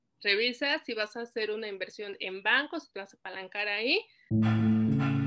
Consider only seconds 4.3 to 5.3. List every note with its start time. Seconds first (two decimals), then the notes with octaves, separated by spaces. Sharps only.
4.31 A2
4.59 A3
4.88 C#3